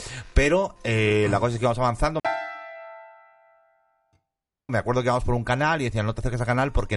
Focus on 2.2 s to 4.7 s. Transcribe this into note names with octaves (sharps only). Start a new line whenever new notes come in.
E5 F5 G5 A5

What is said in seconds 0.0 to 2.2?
Pero eh, la cosa es que íbamos avanzando.